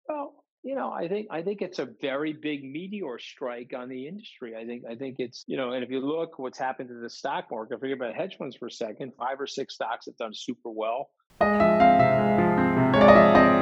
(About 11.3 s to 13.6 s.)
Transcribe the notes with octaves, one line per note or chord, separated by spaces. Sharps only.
G#3 D#5
F3 E5
C4 F5
C3 E5
G#3
F3
C4
C3
G#3 C#5
D5
D#5
F3 E5
C4 D#5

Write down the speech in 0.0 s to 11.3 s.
Well, you know, I think I think it's a very big meteor strike on the industry. I think I think it's you know, and if you look what's happened to the stock market, forget about hedge funds for a second. Five or six stocks have done super well